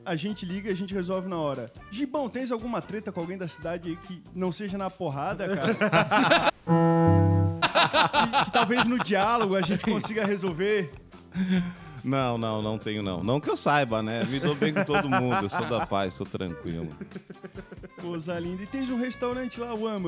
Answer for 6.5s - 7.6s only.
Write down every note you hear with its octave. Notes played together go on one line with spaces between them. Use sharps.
E3
G2